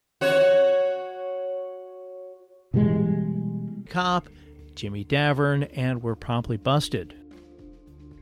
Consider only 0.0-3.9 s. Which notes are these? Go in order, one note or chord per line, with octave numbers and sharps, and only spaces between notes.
F#4 C#5
B2 E3 G3 G#3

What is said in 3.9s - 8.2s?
cop, Jimmy Davern, and were promptly busted.